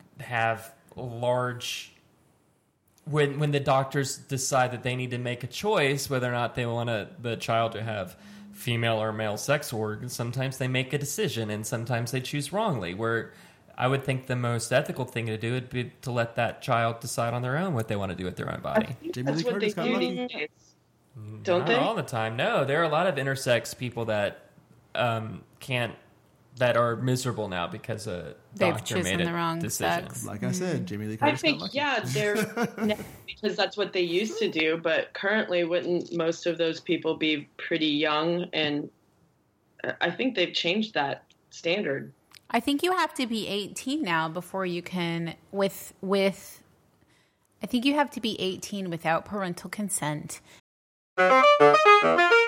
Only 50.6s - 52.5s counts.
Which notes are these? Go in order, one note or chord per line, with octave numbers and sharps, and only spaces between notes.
F#3
C4
D5
D3
D#5
G#4
E2
F4
A#4